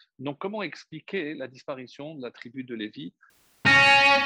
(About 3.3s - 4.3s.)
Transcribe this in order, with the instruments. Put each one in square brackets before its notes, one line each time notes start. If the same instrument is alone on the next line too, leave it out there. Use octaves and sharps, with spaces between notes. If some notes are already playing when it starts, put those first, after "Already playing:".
[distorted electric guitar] C#4 [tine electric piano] A#6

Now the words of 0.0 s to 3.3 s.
Donc, comment expliquer la disparition de la tribu de Lévi?